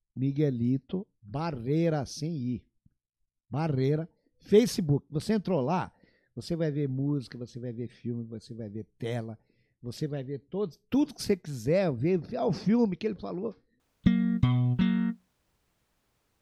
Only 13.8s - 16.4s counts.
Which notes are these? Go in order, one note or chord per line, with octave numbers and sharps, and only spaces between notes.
F#3 A#3
B2
F#3 A#3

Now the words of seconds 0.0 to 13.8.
Miguelito Barreira sem i. Barreira Facebook. Você entrou lá, você vai ver música, você vai ver filme, você vai ver tela, você vai ver todos, tudo que você quiser ver, ah, o filme que ele falou,